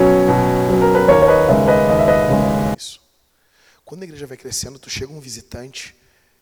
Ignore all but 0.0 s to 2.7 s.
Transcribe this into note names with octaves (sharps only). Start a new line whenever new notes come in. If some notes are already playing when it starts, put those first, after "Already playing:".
Already playing: B2 F#3 C#4
B2
F#3 C#4
A#4
B4
D#2 A#4 C#5
C#5
B4 D#5
C#3 G#3 C#5 E5
B4 D#5
D#2 D#5
E5
B4 D#5
C#3 G#3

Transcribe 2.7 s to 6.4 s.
isso. Quando a igreja vai crescendo, tu chega um visitante